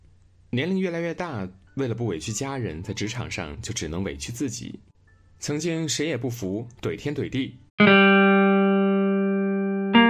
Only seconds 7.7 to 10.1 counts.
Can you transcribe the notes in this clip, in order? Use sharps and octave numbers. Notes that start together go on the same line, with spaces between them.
G#3
G3
A#3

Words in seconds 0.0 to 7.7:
年龄越来越大，为了不委屈家人，在职场上就只能委屈自己。曾经谁也不服，怼天怼地，